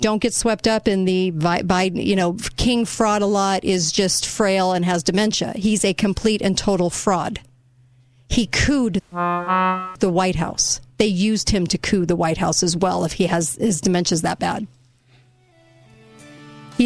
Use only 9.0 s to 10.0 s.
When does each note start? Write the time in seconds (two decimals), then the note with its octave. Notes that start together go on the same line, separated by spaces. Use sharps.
9.14 F3
9.47 F#3